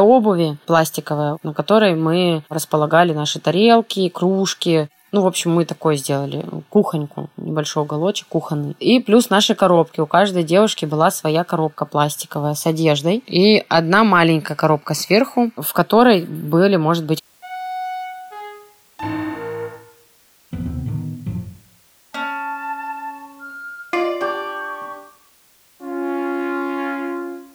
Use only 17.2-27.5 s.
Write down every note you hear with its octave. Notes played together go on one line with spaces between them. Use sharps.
F#5
G#4
A1 D#4 A5
A#4
A1 F2 F3 B3
D#2 C3 B3 C4
A2 D3 D#3 B3
G1 F#2 A2 F3
C#4 A5
F6
F4 D5 D#5
D4 G4 D5 C#6
C#4 F4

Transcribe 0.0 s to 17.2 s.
обуви пластиковая, на которой мы располагали наши тарелки, кружки, ну, в общем, мы такое сделали. Кухоньку, небольшой уголочек кухонный. И плюс наши коробки. У каждой девушки была своя коробка пластиковая с одеждой. И одна маленькая коробка сверху, в которой были, может быть,